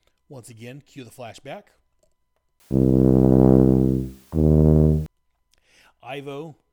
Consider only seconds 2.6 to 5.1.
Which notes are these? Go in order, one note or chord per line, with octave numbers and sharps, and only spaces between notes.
C2
D#2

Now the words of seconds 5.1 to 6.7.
Ivo,